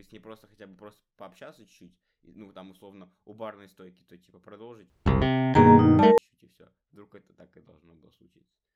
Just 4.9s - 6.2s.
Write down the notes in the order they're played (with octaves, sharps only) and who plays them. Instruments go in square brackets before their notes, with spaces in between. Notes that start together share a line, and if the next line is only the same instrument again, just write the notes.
[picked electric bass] F#1 C2
C3
[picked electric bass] G2 B2 D#3 [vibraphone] A#3 G#4 A#5
[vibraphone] D#4
[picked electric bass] G3 A3 [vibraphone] A#4 A5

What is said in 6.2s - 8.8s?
чуть-чуть и все. Вдруг это так и должно было случиться.